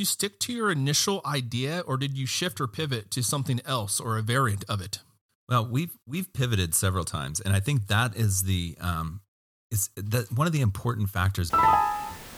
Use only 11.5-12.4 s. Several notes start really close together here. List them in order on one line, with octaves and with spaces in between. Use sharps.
E6 B5 A5 D#6 G#5